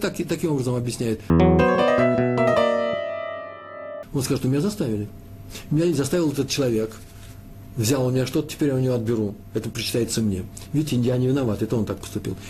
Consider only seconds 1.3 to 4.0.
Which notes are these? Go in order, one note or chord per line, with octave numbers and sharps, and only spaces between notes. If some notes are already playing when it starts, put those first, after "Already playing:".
Already playing: E2
F#3
B3 C5
C#5
B3 D5
D#5
B2 E5
B2
A#3 E5
D#5
A#3 D5